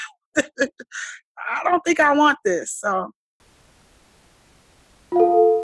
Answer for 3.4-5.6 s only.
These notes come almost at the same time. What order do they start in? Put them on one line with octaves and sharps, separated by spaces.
F4 F5 A4